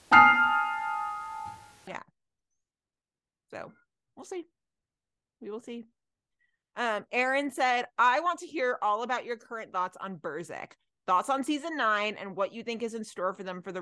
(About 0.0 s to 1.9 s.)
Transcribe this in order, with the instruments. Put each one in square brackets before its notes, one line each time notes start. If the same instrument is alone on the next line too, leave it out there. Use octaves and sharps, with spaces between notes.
[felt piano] G#5 A5 D#6 F6 C7